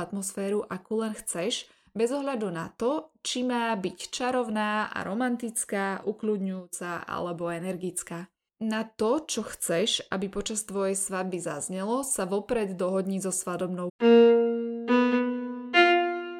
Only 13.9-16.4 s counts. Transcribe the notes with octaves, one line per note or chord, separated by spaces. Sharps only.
A#3
B3
F4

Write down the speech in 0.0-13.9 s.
atmosféru, akú len chceš, bez ohľadu na to, či má byť čarovná a romantická, ukľudňujúca alebo energická. Na to, čo chceš, aby počas tvojej svadby zaznelo, sa vopred dohodni so svadobnou